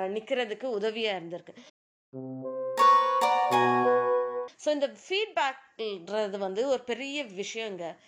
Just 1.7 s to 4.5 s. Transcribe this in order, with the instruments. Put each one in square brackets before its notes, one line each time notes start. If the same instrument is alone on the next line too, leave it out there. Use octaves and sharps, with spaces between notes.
[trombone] C3
C5
[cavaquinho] B4 C#5 A#5
D5 F#5 A#5
[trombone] B2 [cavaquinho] F#4 G#5 A#5
[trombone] B4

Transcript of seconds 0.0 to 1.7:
நிற்கிறதுக்கு உதவியாக இருந்திருக்கு.